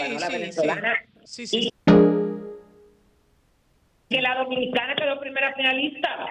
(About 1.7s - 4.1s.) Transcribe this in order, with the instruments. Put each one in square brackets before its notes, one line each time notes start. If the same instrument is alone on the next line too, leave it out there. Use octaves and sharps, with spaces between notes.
[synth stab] F3 G#3 D4 G#4 A#4